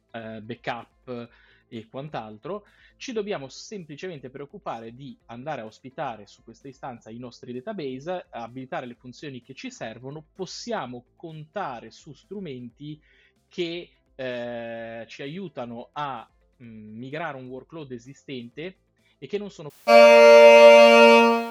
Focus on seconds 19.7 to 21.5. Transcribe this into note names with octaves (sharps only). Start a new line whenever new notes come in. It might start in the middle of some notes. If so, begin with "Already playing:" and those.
A#3 D5